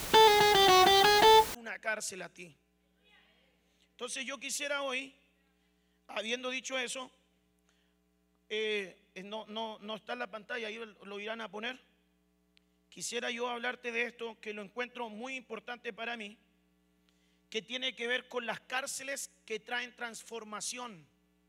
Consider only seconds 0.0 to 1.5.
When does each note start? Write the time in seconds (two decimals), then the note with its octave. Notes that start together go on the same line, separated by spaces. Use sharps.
0.14 A4
0.27 G#4
0.41 G#4
0.55 G4
0.69 F#4
0.87 G4
1.05 G#4
1.23 A4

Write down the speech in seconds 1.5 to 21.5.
una cárcel a ti. Entonces yo quisiera hoy, habiendo dicho eso, eh, no, no, no está en la pantalla, ahí lo irán a poner. Quisiera yo hablarte de esto que lo encuentro muy importante para mí, que tiene que ver con las cárceles que traen transformación,